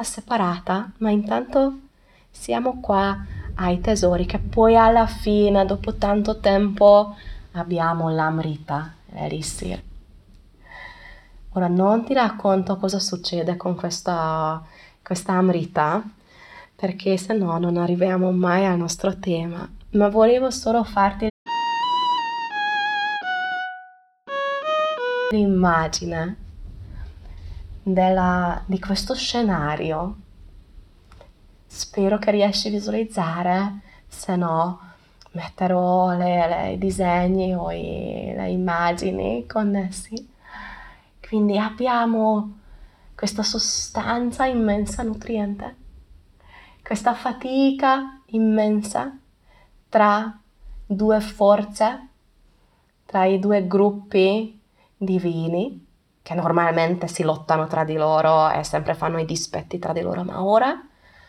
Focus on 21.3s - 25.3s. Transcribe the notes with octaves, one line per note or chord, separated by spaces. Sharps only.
A#5
B5
A#5
G#5
F#5
C#5
D#5
B4